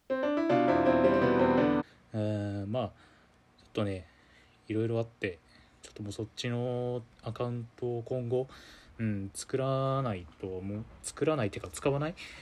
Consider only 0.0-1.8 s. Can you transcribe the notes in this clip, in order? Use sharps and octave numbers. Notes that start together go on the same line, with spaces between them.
C4
D4
E4
B2 D4 F4
E2 C4 E4
E2 C4 E4
G3 C4
C4
B2 B3
E2 C4
D3 B3 D4